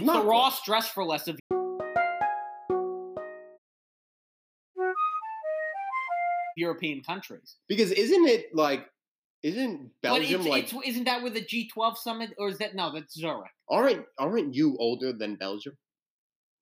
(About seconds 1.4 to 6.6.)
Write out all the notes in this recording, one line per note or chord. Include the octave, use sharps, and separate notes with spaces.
F#4
D#5
F5
G#5
F#4
D#5
F#4
D#6
A5
D#5
G5
C6
F5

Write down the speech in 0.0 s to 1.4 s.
it's, the. Ross dress for less of